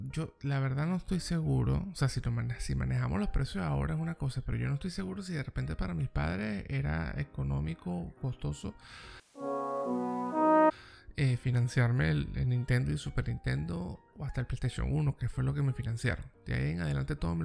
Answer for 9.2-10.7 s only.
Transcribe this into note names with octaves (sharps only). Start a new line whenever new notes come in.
C#3 B3 C#4
B2 F#3 B3
G#2 F#3 B3 D#4